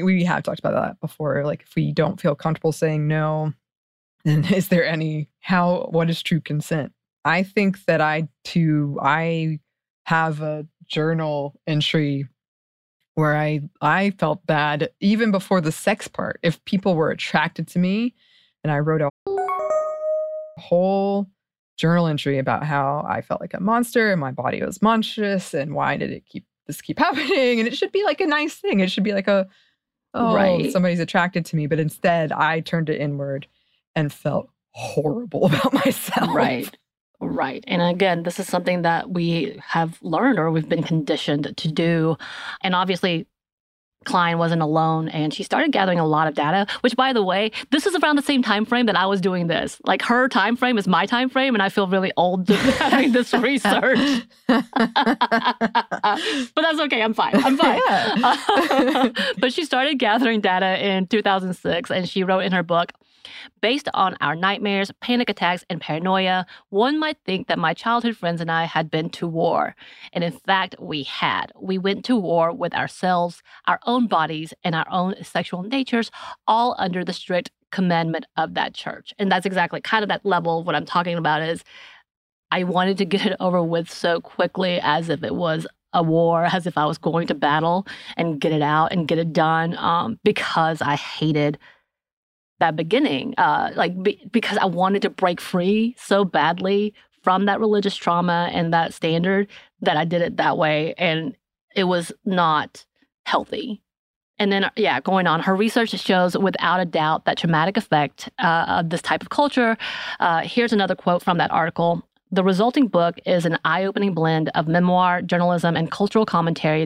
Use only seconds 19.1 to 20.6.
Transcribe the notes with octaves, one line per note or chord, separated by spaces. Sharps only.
G4
F#5
C#6
D#5
D#5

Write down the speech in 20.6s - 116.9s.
whole journal entry about how I felt like a monster and my body was monstrous and why did it keep this keep happening? And it should be like a nice thing. It should be like a oh Right. somebody's attracted to me. But instead I turned it inward and felt horrible about myself. Right. Right. And again, this is something that we have learned or we've been conditioned to do. And obviously, Klein wasn't alone and she started gathering a lot of data, which by the way, this is around the same time frame that I was doing this. Like her time frame is my time frame and I feel really old having this research. but that's okay. I'm fine. I'm fine. but she started gathering data in 2006 and she wrote in her book Based on our nightmares, panic attacks, and paranoia, one might think that my childhood friends and I had been to war. And in fact, we had. We went to war with ourselves, our own bodies, and our own sexual natures, all under the strict commandment of that church. And that's exactly kind of that level of what I'm talking about is I wanted to get it over with so quickly as if it was a war, as if I was going to battle and get it out and get it done um, because I hated that beginning. Uh, like, be, because I wanted to break free so badly from that religious trauma and that standard that I did it that way. And it was not healthy. And then, yeah, going on, her research shows without a doubt that traumatic effect uh, of this type of culture. Uh, here's another quote from that article. The resulting book is an eye opening blend of memoir, journalism, and cultural commentary